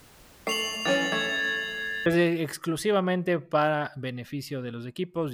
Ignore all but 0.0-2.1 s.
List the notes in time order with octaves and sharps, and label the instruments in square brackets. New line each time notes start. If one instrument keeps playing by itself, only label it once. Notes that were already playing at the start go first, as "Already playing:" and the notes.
[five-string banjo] A3 [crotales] C7 F7 F#7
[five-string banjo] E3 F#3 C#4 [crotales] A6
[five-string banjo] A3 [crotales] G#6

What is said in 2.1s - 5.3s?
es exclusivamente para beneficio de los equipos